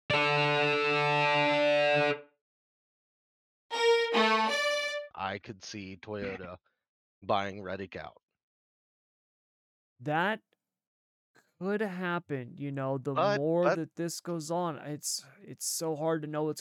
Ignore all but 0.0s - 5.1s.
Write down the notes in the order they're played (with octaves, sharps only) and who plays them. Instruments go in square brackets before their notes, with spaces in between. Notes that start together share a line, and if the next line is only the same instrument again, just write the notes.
[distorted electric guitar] A4 D5
[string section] A#4
A3
D5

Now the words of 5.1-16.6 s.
I could see Toyota buying Reddick out. that could happen you know the But- more but- that this goes on it's it's so hard to know what's